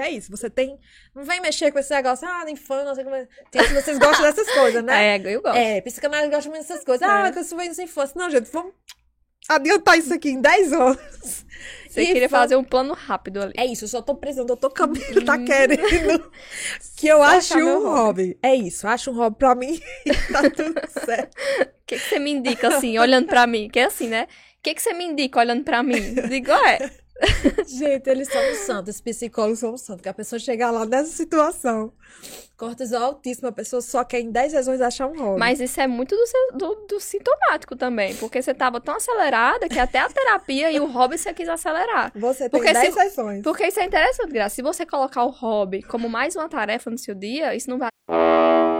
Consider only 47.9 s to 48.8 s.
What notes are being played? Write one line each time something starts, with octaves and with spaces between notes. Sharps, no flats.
E2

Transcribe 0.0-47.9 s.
É isso. Você tem. Não vem mexer com esse negócio. Ah, nem fã, não sei como. é. Tem, se vocês gostam dessas coisas, né? É, eu gosto. É, psicanálise gosta muito dessas coisas. É. Ah, que eu sou infância. Não, gente, vamos adiantar isso aqui em 10 anos. Você E queria fazer um plano rápido ali. É isso, eu só tô precisando, o doutor Camilo tá querendo que eu ache um hobby. É isso, acho um hobby pra mim e tá tudo certo. O que, que você me indica, assim, olhando pra mim? Que é assim, né? O que, que você me indica olhando pra mim? Digo, é. Gente, eles são um santo, os psicólogos são um santo, que a pessoa chegar lá nessa situação, cortisol altíssimo, a pessoa só quer em 10 sessões achar um hobby. Mas isso é muito do, seu, do, do sintomático também. Porque você tava tão acelerada que até a terapia e o hobby você quis acelerar. Você tem porque 10 se- sessões. Porque isso é interessante, Graça. Se você colocar o hobby como mais uma tarefa no seu dia, isso não vai